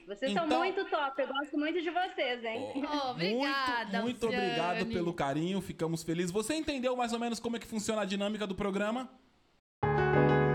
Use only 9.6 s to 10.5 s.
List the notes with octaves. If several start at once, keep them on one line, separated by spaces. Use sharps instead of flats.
D2 G#4
F#4
D3 G#3 B3 G#4
G#4